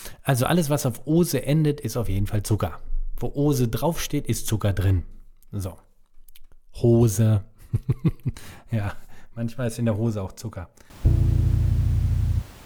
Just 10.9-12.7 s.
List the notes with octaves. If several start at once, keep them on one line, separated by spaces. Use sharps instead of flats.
G1 E2 A2 C#3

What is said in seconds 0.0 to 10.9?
Also alles, was auf Ose endet, ist auf jeden Fall Zucker. Wo Ose draufsteht, ist Zucker drin. So. Hose. ja, manchmal ist in der Hose auch Zucker.